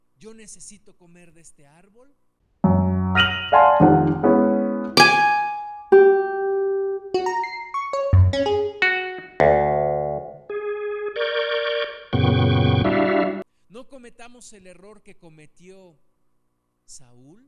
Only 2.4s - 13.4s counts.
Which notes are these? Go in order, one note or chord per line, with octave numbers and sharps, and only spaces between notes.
F#2
F6 A#6 D#7 F7 F#7
D5 F5 F#5 G#5 A5 C6
F1 D#3 F3 F#5
G#3 B3 C#4 E4
G#5 D6
G4
F#4
A#5
C7
C#6
C#5
F#2
C#4
G#4
F#4
D2
G#4
A#4 D5 C#6 G6
F#2 A#2 C#3 B3 G5 C#6
G3 D4 E4 F#4 E5 F5